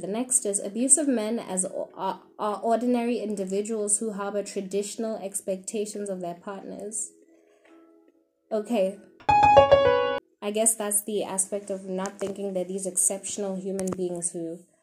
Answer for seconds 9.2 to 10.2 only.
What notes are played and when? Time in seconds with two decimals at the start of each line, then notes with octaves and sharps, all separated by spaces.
9.29 G#5
9.43 G#5
9.57 C#5
9.72 C#5
9.85 B4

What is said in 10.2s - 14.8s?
I guess that's the aspect of not thinking that these exceptional human beings who